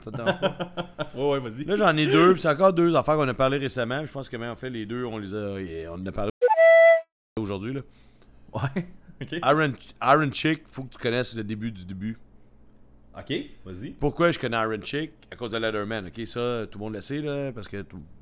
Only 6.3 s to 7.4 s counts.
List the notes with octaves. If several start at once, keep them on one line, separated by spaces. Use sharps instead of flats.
B4
A5
E5